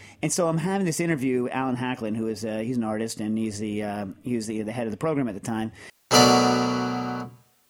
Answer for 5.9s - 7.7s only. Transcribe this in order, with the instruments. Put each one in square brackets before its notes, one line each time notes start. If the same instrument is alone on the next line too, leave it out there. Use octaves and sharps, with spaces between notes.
[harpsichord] D2 B2 F#3 B3 A#4 D5